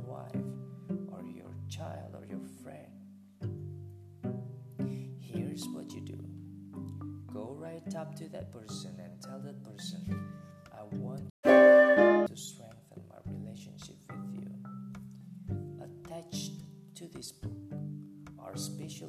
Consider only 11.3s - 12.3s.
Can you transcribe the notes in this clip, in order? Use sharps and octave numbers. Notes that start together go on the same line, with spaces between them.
C4 G4 C#5 D5
G#3 F4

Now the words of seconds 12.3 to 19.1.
to strengthen my relationship with you. Attached to this book are special